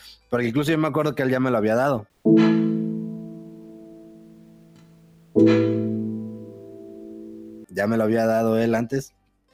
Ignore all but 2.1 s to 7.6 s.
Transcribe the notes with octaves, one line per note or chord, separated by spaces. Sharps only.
E3 A3 E4
A2 A3 E4 G4 B4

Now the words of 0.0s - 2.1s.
Porque incluso yo me acuerdo que él ya me lo había dado.